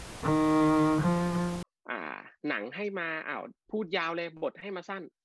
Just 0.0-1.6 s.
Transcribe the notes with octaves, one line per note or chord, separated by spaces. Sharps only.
D#3
F3